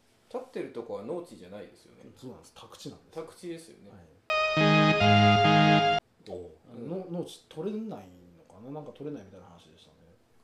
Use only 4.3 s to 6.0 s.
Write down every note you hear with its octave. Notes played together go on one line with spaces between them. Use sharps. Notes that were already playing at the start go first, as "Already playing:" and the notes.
Already playing: D#5
D#3 G#3
G#2 F5
D#3 G#3